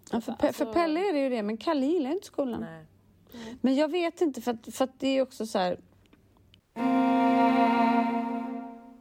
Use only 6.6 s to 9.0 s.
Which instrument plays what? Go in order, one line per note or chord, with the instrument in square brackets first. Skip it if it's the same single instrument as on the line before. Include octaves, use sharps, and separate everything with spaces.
[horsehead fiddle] A#3 C4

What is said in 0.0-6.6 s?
Ja, för, Pe- för Alltså- Pelle är det ju det, men Kalle gillar inte skolan. Nej. Men jag vet inte, för att, för att det är också så här...